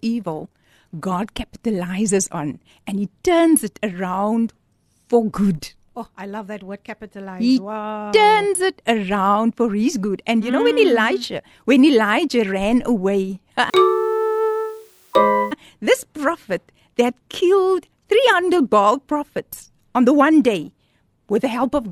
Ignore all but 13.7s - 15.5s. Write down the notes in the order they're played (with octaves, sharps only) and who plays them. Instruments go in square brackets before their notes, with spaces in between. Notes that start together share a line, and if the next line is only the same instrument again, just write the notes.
[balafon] F#4 D6 [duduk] A4
[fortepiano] G#3 C5 D#5 [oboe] B5 [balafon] D6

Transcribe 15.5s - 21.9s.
this prophet that killed 300 Baal prophets on the one day with the help of